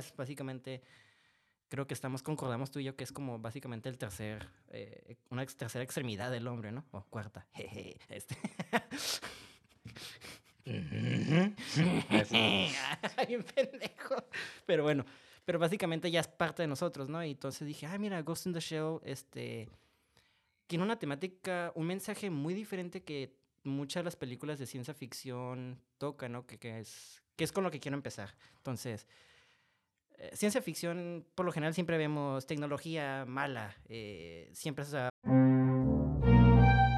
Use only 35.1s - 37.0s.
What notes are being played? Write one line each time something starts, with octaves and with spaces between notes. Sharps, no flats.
C3
D2
B1 A#3 A#4
G5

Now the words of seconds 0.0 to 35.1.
es básicamente, creo que estamos, concordamos tú y yo que es como básicamente el tercer, eh, una tercera extremidad del hombre, ¿no? O cuarta, jeje, este. Ay, pendejo. Pero bueno, pero básicamente ya es parte de nosotros, ¿no? Y entonces dije, ah, mira, Ghost in the Shell, este, tiene una temática, un mensaje muy diferente que muchas de las películas de ciencia ficción tocan, ¿no? Que, que es, que es con lo que quiero empezar. Entonces, eh, ciencia ficción, por lo general siempre vemos tecnología mala, eh, siempre se va a